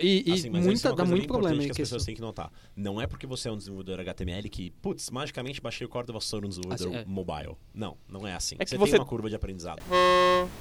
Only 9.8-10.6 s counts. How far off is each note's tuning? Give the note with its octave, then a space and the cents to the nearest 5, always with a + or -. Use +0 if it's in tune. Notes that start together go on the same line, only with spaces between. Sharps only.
F#3 -40